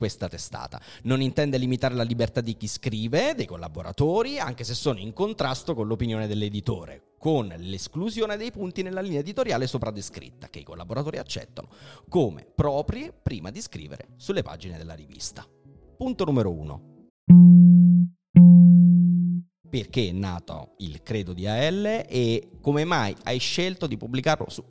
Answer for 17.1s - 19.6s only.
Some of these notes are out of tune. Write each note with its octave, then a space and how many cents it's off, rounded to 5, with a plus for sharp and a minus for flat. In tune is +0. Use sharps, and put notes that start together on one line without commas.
F3 +15
F3 +10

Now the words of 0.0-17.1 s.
questa testata. Non intende limitare la libertà di chi scrive, dei collaboratori, anche se sono in contrasto con l'opinione dell'editore con l'esclusione dei punti nella linea editoriale sopra descritta, che i collaboratori accettano come propri prima di scrivere sulle pagine della rivista. Punto numero uno.